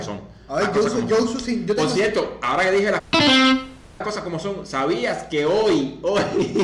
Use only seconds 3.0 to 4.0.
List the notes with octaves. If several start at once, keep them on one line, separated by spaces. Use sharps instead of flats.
E4
D4
C4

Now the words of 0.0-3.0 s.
como son. A ver, yo uso- como yo uso sin- yo Por cierto, ahora que dije las